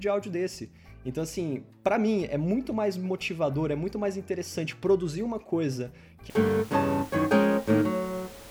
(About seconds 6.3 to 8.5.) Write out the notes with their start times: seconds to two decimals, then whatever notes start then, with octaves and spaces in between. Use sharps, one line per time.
6.35 G2 D3 G3 A3 A#3
6.71 E2 G2 C#3 C#4 D#5 A5
7.12 F#2 D#3 E3 C#5
7.31 F3 G#3 C#4 A#4 D#5 G5
7.67 A2 D#3 A#3
7.85 F#3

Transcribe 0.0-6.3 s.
de áudio desse. Então, assim, para mim é muito mais motivador, é muito mais interessante produzir uma coisa que